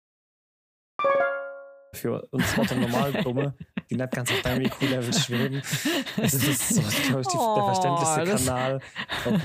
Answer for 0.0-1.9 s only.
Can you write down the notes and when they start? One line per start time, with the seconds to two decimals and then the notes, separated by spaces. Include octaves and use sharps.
0.99 D6
1.04 C#5
1.10 C#6
1.15 C#5
1.20 F5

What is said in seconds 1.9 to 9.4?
für uns Otto normal Dumme, die nicht ganz auf deinem IQ-Level schweben, das ist so, glaube ich, die, oh, der verständlichste Kanal auf